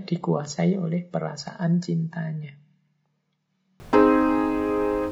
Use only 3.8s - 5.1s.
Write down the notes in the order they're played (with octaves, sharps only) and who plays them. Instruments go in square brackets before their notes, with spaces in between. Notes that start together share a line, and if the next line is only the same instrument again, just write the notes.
[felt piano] C4 D#4 G#4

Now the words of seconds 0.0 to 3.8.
dikuasai oleh perasaan cintanya.